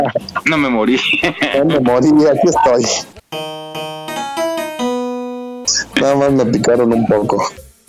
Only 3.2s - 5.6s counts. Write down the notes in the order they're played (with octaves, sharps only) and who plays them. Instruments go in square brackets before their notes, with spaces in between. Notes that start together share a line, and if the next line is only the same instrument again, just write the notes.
[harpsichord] D#3
D#3
D#4
C#4
E4
D#4
B3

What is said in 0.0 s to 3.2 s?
No me morí. No me morí, aquí estoy.